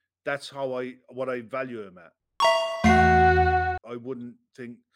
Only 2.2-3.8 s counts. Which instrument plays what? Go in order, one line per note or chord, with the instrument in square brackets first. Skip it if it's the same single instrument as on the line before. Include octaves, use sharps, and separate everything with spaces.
[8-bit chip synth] E5 A#5 C#6
[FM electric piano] E2 [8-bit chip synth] A3 C7 [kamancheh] F#4